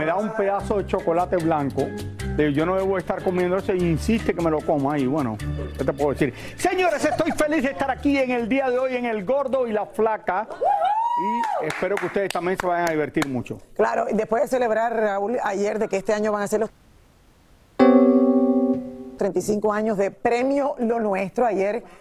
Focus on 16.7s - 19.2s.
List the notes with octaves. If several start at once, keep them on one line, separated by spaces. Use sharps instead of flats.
B3 C4 G4 C#5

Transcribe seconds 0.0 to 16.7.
Me da un pedazo de chocolate blanco. Digo, yo no debo estar comiendo eso y insiste que me lo coma ahí. Bueno, ¿qué te puedo decir? Señores, estoy feliz de estar aquí en el día de hoy en El Gordo y la Flaca. Y espero que ustedes también se vayan a divertir mucho. Claro, y después de celebrar, Raúl, ayer de que este año van a ser los